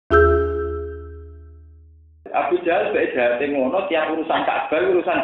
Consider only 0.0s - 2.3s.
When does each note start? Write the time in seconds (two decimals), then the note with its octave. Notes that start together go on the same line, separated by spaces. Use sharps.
0.11 D#2 F4 G#4 E6 G6